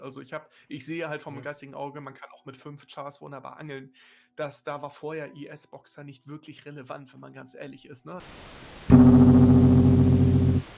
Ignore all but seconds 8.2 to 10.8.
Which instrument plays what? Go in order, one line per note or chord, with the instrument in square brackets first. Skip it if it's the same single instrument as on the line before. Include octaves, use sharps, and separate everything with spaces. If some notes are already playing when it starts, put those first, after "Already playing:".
[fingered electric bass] F#1 C3 B3